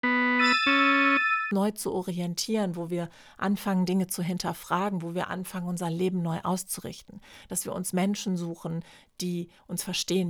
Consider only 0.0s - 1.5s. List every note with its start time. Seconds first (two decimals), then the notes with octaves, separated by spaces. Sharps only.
0.03 B3
0.39 E6 A6 D#7
0.67 C#4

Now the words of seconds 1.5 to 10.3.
neu zu orientieren, wo wir anfangen, Dinge zu hinterfragen, wo wir anfangen, unser Leben neu auszurichten, dass wir uns Menschen suchen, die uns verstehen,